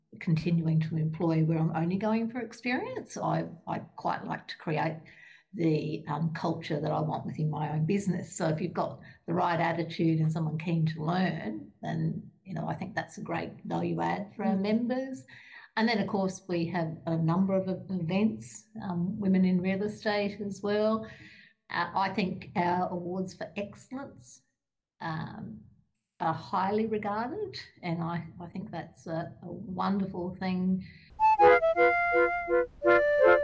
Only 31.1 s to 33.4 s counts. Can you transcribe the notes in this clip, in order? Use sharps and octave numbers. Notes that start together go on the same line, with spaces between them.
A5
F4 G#4 B4 G#5
F5
E5
F4 B4 F5
F4 B4
F4 B4
F4 B4 D5
F4 A4 C5